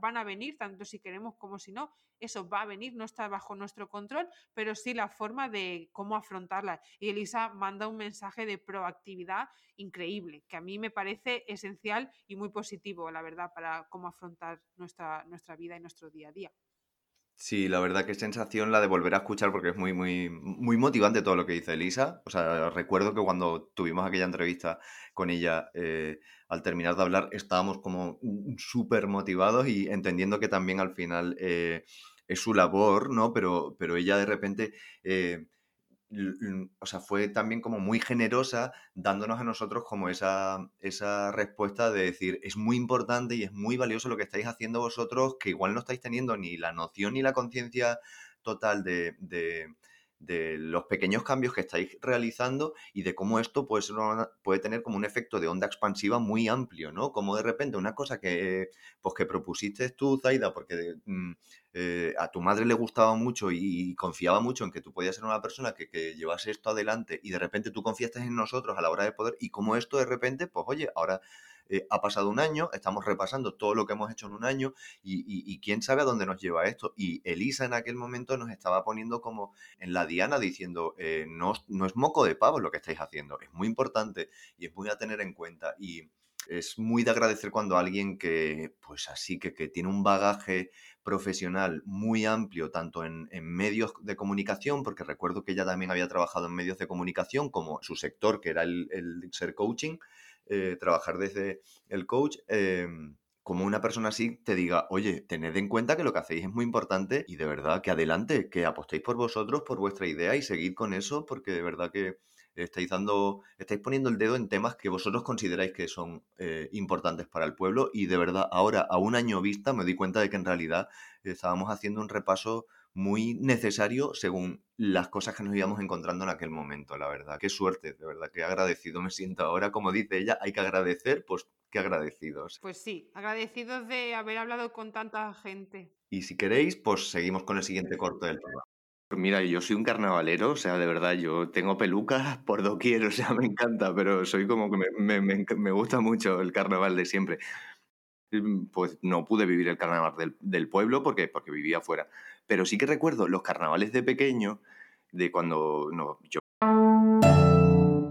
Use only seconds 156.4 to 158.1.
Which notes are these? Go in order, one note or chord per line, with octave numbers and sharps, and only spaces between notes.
A3
F2 D3 E5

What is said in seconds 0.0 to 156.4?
van a venir, tanto si queremos como si no, eso va a venir, no está bajo nuestro control, pero sí la forma de cómo afrontarlas. Y Elisa manda un mensaje de proactividad increíble, que a mí me parece esencial y muy positivo, la verdad, para cómo afrontar nuestra, nuestra vida y nuestro día a día. Sí, la verdad que sensación la de volver a escuchar porque es muy, muy, muy motivante todo lo que dice Elisa. O sea, recuerdo que cuando tuvimos aquella entrevista con ella, eh, al terminar de hablar, estábamos como súper motivados y entendiendo que también al final eh, es su labor, ¿no? Pero, pero ella de repente... Eh, o sea, fue también como muy generosa dándonos a nosotros como esa, esa respuesta de decir, es muy importante y es muy valioso lo que estáis haciendo vosotros, que igual no estáis teniendo ni la noción ni la conciencia total de, de los pequeños cambios que estáis realizando y de cómo esto puede, puede tener como un efecto de onda expansiva muy amplio, ¿no? Como de repente una cosa que, pues que propusiste tú, Zaida, porque mm, eh, a tu madre le gustaba mucho y, confiaba mucho en que tú podías ser una persona que, que, llevase esto adelante y de repente tú confiaste en nosotros a la hora de poder y como esto de repente, pues oye, ahora eh, ha pasado un año, estamos repasando todo lo que hemos hecho en un año y, quién sabe a dónde nos lleva esto. Y Elisa en aquel momento nos estaba poniendo como en la diana diciendo, eh, no, no es moco de pavo lo que estáis haciendo, es muy importante y es muy a tener en cuenta. Y es muy de agradecer cuando alguien que, pues así, que, que tiene un bagaje profesional muy amplio, tanto en, medios de comunicación, porque recuerdo que ella también había trabajado en medios de comunicación, como su sector, que era el, el ser coaching, eh, trabajar desde el coach, eh, como una persona así te diga, oye, tened en cuenta que lo que hacéis es muy importante y de verdad que adelante, que apostéis por vosotros, por vuestra idea y seguid con eso, porque de verdad que estáis dando, estáis poniendo el dedo en temas que vosotros consideráis que son eh, importantes para el pueblo y de verdad ahora a un año vista me doy cuenta de que en realidad estábamos haciendo un repaso muy necesario según las cosas que nos íbamos encontrando en aquel momento, la verdad. Qué suerte, de verdad, qué agradecido me siento ahora. Como dice ella, hay que agradecer, pues qué agradecidos. Pues sí, agradecidos de haber hablado con tanta gente. Y si queréis, pues seguimos con el siguiente corto del programa. Mira, yo soy un carnavalero, o sea, de verdad, yo tengo pelucas por doquier, o sea, me encanta, pero soy como que me, me, me gusta mucho el carnaval de siempre. Mm, pues no pude vivir el carnaval del, pueblo porque, porque vivía afuera. Pero sí que recuerdo los carnavales de pequeño, de cuando no, yo